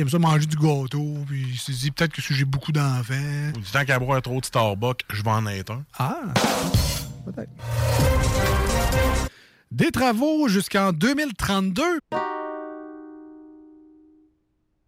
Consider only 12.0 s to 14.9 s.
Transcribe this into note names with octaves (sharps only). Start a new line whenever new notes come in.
D#4 F#4 G4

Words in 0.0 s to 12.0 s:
aime ça manger du gâteau, puis il se dit peut-être que si j'ai beaucoup d'enfants. Du temps qu'à boire trop de Starbucks, je vais en être un. Ah, peut-être. Des travaux jusqu'en 2032